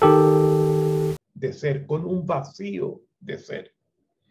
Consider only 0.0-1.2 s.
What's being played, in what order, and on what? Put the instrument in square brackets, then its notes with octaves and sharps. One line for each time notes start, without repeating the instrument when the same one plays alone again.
[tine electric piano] D#3 G4 A4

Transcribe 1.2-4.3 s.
de ser, con un vacío de ser,